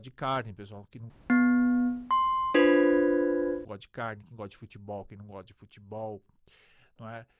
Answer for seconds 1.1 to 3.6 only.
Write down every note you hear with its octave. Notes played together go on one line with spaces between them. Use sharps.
B3
C6
D4 F4 B4 C5 G#6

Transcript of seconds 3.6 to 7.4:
gosta de carne, quem gosta de futebol, quem não gosta de futebol, não é?